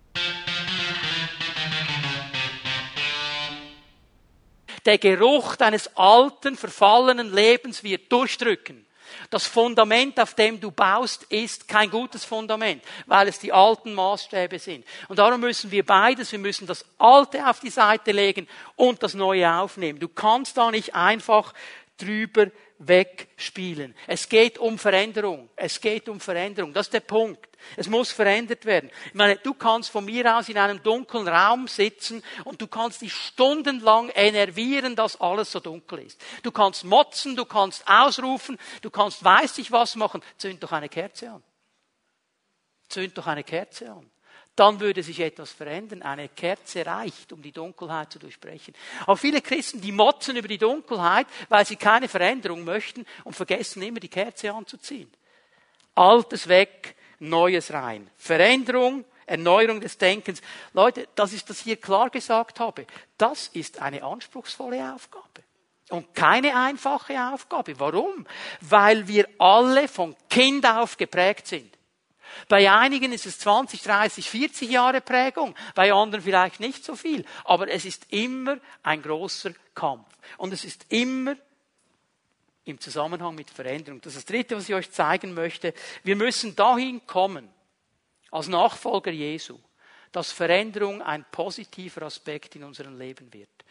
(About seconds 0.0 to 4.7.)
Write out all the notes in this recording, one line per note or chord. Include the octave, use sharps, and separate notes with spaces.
F3
F3
F#3
F3
D#3
E3
E3
D#3
D#3
D3
C#3
C3
C3
D3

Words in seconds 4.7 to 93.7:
Der Geruch deines alten, verfallenen Lebens wird durchdrücken. Das Fundament, auf dem du baust, ist kein gutes Fundament, weil es die alten Maßstäbe sind. Und darum müssen wir beides, wir müssen das Alte auf die Seite legen und das Neue aufnehmen. Du kannst da nicht einfach drüber wegspielen. Es geht um Veränderung. Es geht um Veränderung. Das ist der Punkt. Es muss verändert werden. Ich meine, du kannst von mir aus in einem dunklen Raum sitzen und du kannst dich stundenlang enervieren, dass alles so dunkel ist. Du kannst motzen, du kannst ausrufen, du kannst weiß ich was machen. Zünd doch eine Kerze an. Zünd doch eine Kerze an dann würde sich etwas verändern. Eine Kerze reicht, um die Dunkelheit zu durchbrechen. Aber viele Christen, die motzen über die Dunkelheit, weil sie keine Veränderung möchten und vergessen immer die Kerze anzuziehen. Altes weg, Neues rein. Veränderung, Erneuerung des Denkens. Leute, das ist, das hier klar gesagt habe. Das ist eine anspruchsvolle Aufgabe. Und keine einfache Aufgabe. Warum? Weil wir alle von Kind auf geprägt sind. Bei einigen ist es 20, 30, 40 Jahre Prägung, bei anderen vielleicht nicht so viel. Aber es ist immer ein großer Kampf. Und es ist immer im Zusammenhang mit Veränderung. Das ist das Dritte, was ich euch zeigen möchte. Wir müssen dahin kommen, als Nachfolger Jesu, dass Veränderung ein positiver Aspekt in unserem Leben wird.